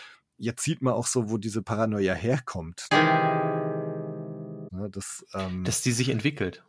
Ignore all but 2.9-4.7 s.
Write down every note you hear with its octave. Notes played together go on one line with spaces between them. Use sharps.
C3 D#3 E3 G#3 G4 G#4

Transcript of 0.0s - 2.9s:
jetzt sieht man auch so, wo diese Paranoia herkommt.